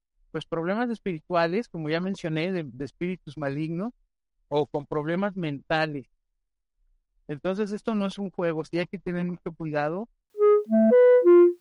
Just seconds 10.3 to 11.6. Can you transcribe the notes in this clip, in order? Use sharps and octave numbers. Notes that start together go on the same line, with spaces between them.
G#4
A3
B4
F4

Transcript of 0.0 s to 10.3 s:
pues problemas espirituales, como ya mencioné, de, espíritus malignos, o con problemas mentales. Entonces esto no es un juego, sí hay que tener mucho cuidado